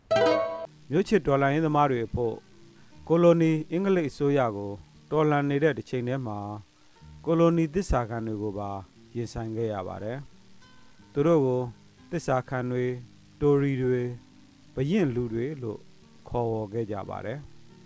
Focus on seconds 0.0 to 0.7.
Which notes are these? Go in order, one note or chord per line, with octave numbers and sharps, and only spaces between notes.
E5
G4
B4
D#4
C#5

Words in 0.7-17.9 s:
မြို့ချစ်ဒေါ်လာရင်းသမားတွေအဖို့ကိုလိုနီအင်္ဂလိပ်အစိုးရကိုတော်လှန်နေတဲ့တစ်ချိန်တည်းမှာကိုလိုနီသစ္စာခံတွေကိုပါရင်ဆိုင်ခဲ့ရပါတယ်။သူတို့ကိုသစ္စာခံတွေတိုရီတွေဘရင်လူတွေလို့ခေါ်ဝေါ်ခဲ့ကြပါတယ်။